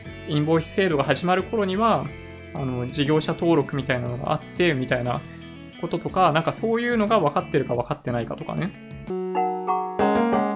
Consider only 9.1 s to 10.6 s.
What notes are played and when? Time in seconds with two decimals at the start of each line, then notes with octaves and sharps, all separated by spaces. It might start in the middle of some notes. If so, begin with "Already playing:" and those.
Already playing: F#3
9.35 D#4 A#4 F#5
9.67 G#4 F#5 A#5 C#6
9.99 G#3 C#4 A#4 C#5 F#5 A#5
10.15 A#3
10.32 G#3 C#4 G#4 C#5 F#5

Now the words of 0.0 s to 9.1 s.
インボイス制度が始まる頃には、あの、事業者登録みたいなのがあって、みたいなこととか、なんかそういうのが分かってるか分かってないかとかね。